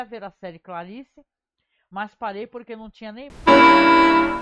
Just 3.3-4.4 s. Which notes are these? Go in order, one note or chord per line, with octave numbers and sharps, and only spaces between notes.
G2 A#3 C#4 E4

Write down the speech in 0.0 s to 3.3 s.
ver a série Clarice mas parei porque não tinha nem